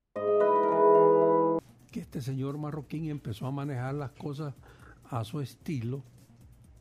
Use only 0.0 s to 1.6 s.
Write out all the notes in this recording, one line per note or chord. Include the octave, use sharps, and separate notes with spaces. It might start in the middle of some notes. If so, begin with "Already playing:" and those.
G#2 D#5
E5
E4 B4 D#5
B4
A#4
E3 G#4 B4
E3
E4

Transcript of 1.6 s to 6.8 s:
que este señor marroquín empezó a manejar las cosas a su estilo,